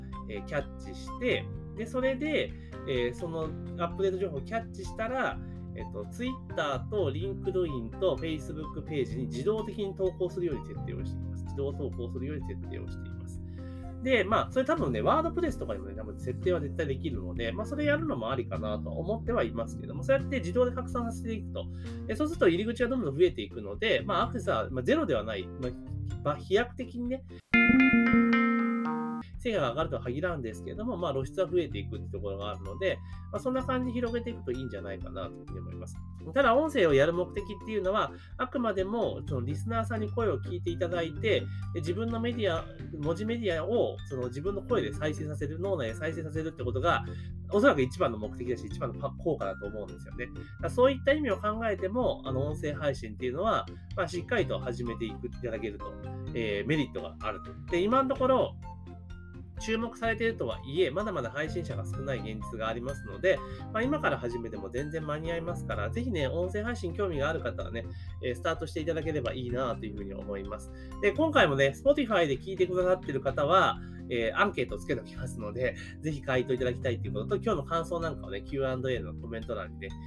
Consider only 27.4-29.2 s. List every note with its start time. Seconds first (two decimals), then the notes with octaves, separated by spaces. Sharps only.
27.54 A#3 F4
27.69 A#3
27.73 C4
27.80 F4
27.93 A#3
28.06 C4
28.13 A#3
28.33 C4
28.59 G#3
28.85 D#3